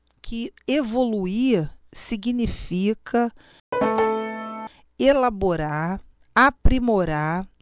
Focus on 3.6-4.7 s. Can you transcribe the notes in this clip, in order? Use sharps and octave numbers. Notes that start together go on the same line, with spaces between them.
B4
A3 A4
A4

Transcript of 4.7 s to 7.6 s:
elaborar, aprimorar,